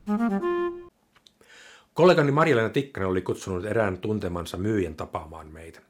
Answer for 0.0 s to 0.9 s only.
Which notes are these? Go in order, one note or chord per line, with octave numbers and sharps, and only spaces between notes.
G#3
A#3
G3
F4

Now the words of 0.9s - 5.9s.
Kollegani Marjalena Tikkanen oli kutsunut erään tuntemansa myyjän tapaamaan meitä.